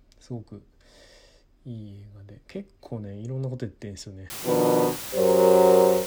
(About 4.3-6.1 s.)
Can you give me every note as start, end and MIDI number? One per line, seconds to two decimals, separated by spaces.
4.45 4.87 47
4.45 4.87 51
4.45 4.87 53
4.45 4.87 62
4.45 4.87 71
5.15 5.99 42
5.15 5.99 54
5.15 5.99 67
5.15 5.99 70
5.15 5.99 72